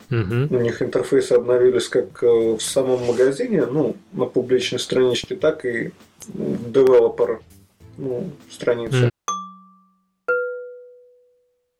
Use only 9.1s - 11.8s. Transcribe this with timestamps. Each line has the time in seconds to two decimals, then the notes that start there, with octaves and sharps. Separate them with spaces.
9.28 D6
10.28 B4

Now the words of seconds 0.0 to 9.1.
Угу. У них интерфейсы обновились как э, в самом магазине, ну, на публичной страничке, так и в девелопер ну, странице.